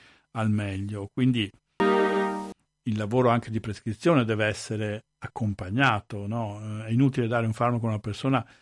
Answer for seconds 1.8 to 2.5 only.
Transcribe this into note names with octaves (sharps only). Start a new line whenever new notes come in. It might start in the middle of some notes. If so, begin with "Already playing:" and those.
Already playing: G3 A#3 D#4 G4 A#4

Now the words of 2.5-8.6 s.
il lavoro anche di prescrizione deve essere accompagnato, no? È inutile dare un farmaco a una persona